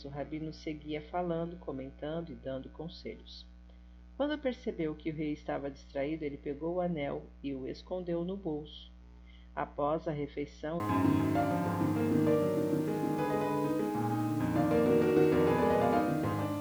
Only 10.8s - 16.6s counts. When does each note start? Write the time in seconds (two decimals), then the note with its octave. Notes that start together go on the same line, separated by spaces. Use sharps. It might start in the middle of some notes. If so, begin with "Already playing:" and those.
Already playing: G#2 F#5
10.89 F#2
11.04 D#3
11.20 F#2
11.35 D4 D5 F5
11.50 F3
11.66 G#2
11.81 D#3
11.96 A#3
12.12 D#3
12.27 D4 A#4 D5
12.42 F#3
12.57 D#3
12.73 D#3
12.88 G#3
13.03 D#3
13.18 D3 G#4 B4
13.30 B4 D#5
13.34 G#3
13.41 B4 D#5
13.48 D3
13.64 D#4
13.79 G#3
13.95 A#2
14.10 D#4
14.25 D3
14.40 F2
14.55 D#3 D5 F5
14.71 A#3 A#4 D5
14.86 D#3 F#4 A#4
15.01 D4 F#4 A#4
15.16 D#3 F#4 A#4
15.32 F2 A#4 D5
15.47 B2 G#4 B4
15.58 G#3 A#4 D5
15.70 B4 D#5
15.78 B2 D5 F5
15.93 D#4 D5 F5
16.08 D#3
16.23 G#2
16.39 D4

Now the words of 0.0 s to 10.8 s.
o rabino seguia falando, comentando e dando conselhos. Quando percebeu que o rei estava distraído, ele pegou o anel e o escondeu no bolso. Após a refeição,